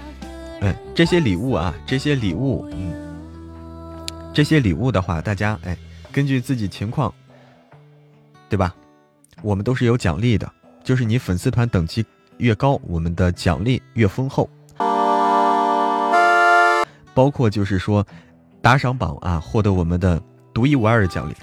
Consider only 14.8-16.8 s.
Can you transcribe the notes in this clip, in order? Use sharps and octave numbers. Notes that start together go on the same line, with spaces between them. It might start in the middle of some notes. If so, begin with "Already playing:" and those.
Already playing: G3 A#3 D4
F4 A4 D5 F5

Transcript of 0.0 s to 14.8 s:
嗯，这些礼物啊，这些礼物，嗯，这些礼物的话，大家哎，根据自己情况，对吧？我们都是有奖励的，就是你粉丝团等级越高，我们的奖励越丰厚，